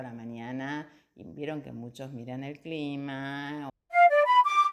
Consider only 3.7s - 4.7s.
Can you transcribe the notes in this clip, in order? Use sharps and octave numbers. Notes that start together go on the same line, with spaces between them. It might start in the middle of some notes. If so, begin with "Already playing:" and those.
F5
D5
B5
D6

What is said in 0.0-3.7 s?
la mañana vieron que muchos miran el clima